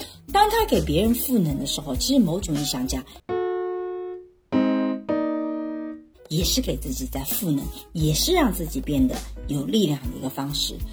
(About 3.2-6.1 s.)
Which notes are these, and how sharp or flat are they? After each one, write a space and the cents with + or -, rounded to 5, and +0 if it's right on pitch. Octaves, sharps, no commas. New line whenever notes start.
F#4 -35 A4 +0
G#3 +0 C4 +5 D#4 +25
A#3 +20 D#4 +5 D5 +0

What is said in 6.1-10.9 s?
也是给自己在赋能，也是让自己变得有力量的一个方式。